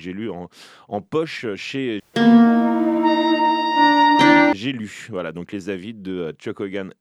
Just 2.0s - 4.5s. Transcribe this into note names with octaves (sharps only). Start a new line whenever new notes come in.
A#3 B3
D#4 E4
A#5
A#5
D4
D4 E4 D5 G5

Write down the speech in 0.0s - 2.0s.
j'ai lue en, en poche chez